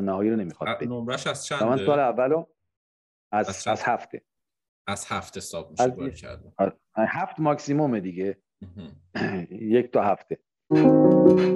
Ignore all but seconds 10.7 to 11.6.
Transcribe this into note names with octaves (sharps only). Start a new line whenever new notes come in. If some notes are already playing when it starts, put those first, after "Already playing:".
Already playing: D#3 F#4
C4
F#3
F#3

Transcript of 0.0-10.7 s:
نهایی رو نمی‌خواد نمرش از چند من سال اولو از از, از هفته. از هفته حساب میشه هفت ماکسیموم دیگه. یک تا هفته.